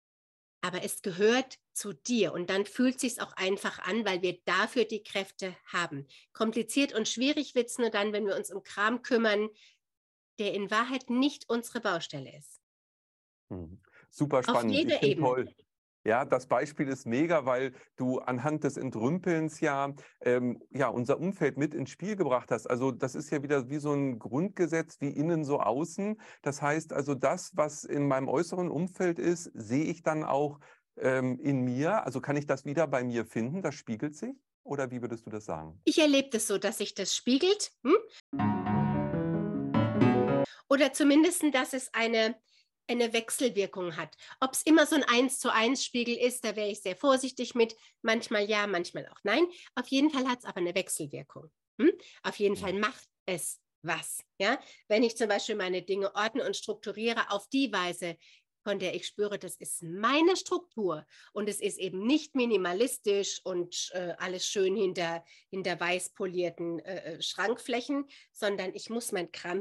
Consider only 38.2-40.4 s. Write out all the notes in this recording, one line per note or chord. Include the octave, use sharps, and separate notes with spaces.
C#3
G#2
F#3
G#2
D2
D4
E3
G#3
C#3
A2 D4
G#3
B2
B3
C#3